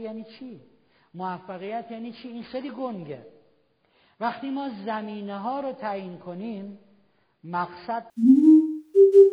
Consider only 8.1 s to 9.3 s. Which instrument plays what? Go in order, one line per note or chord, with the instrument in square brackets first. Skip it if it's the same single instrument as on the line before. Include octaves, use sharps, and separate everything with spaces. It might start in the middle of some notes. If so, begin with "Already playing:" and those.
[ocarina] A#3
C4
D4
D#4
G4
G4